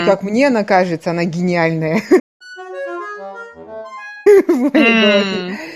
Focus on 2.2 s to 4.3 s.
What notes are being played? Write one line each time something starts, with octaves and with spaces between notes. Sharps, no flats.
F#6
F#4
C#5
F4
G#4
G3
A#4
E2
A3
C6
G#5